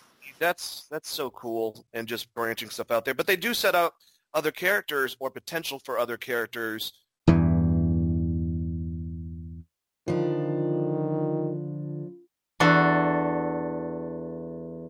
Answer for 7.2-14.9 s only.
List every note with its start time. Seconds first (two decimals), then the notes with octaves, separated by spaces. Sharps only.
7.27 E2 G2 E3
10.08 D3 D#3 F3 D4 F4
12.60 E2 D4 F#4 A4